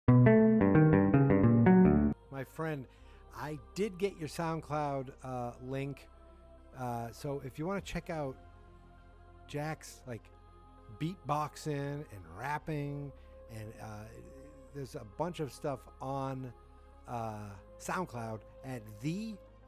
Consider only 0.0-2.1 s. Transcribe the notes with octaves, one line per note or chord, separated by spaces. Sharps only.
B2
A3
G2
D#3
G2
C#3
G2
A#2
F#3
D2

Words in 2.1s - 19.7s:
my friend, I did get your SoundCloud uh, link. Uh, so if you want to check out Jax, like beatboxing and rapping, and uh, there's a bunch of stuff on uh, SoundCloud at the